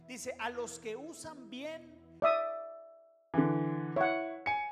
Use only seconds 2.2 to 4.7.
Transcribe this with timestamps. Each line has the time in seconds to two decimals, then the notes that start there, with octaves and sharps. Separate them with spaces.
2.22 D5 E5 D#6
3.34 D3 E3
3.96 E4 C#5 F#5
4.46 G#5 C#7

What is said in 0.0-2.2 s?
dice, a los que usan bien